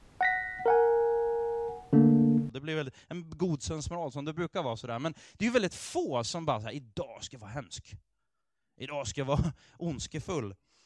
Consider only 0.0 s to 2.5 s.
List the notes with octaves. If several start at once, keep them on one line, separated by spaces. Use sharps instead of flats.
F#5 A#6 B6
A#4 F#5 G#5
D3 A3 A#3 D4